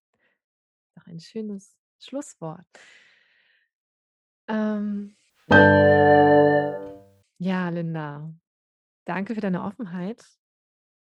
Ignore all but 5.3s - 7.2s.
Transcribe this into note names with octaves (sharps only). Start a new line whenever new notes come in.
G2 D3 D5 A5 G6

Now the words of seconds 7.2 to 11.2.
ja, Linda, danke für deine Offenheit.